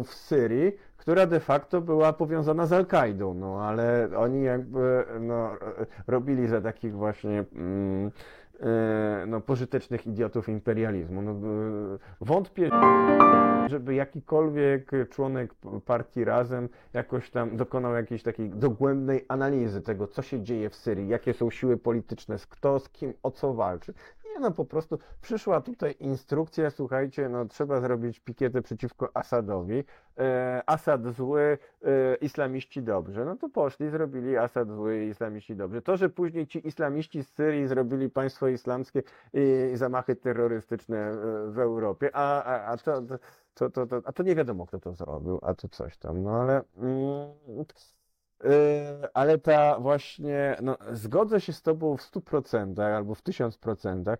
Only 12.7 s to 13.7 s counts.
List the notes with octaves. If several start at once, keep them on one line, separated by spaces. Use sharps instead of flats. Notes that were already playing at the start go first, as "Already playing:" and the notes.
Already playing: A#3 D5 D6
G4 C6
D4
D6
A#3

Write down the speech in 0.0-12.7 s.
w Syrii, która de facto była powiązana z Al-Kaidą, no ale oni jakby no, robili za takich właśnie mm, e, no, pożytecznych idiotów imperializmu. No, wątpię,